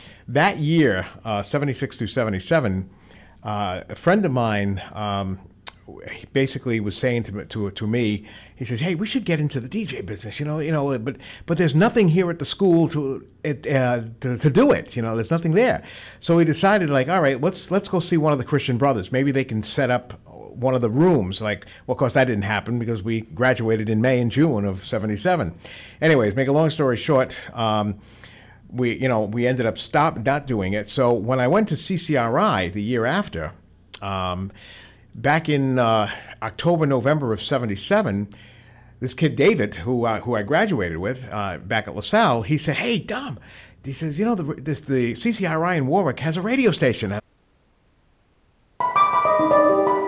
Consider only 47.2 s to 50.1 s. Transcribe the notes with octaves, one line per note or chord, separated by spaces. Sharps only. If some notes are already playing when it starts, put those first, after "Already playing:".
B5
D6
B5
D#5
D#4
D5
G4
B5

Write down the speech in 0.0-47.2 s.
That year, uh, 76 through 77, uh, a friend of mine um, he basically was saying to, to, to me, he says, "Hey, we should get into the DJ business, you know, you know, but but there's nothing here at the school to it, uh, to, to do it, you know, there's nothing there." So we decided, like, all right, let's let's go see one of the Christian brothers. Maybe they can set up one of the rooms. Like, well, of course, that didn't happen because we graduated in May and June of '77. Anyways, make a long story short. Um, we you know we ended up stop not doing it. So when I went to CCRI the year after, um, back in uh, October November of '77. This kid David, who uh, who I graduated with uh, back at LaSalle, he said, "Hey, Dom," he says, "You know, the this the CCRI in Warwick has a radio station." I'm